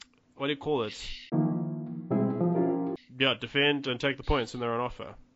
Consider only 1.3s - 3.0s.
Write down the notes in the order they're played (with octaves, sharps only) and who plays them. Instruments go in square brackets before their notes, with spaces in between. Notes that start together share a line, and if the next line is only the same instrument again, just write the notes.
[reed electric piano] D#3 F3 A#3 E4
B2 G3 G#3 C4 E4 G#4
F3
C#4 E4 F4 G4 A#4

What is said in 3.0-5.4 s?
Yeah, defend and take the points when they're on offer.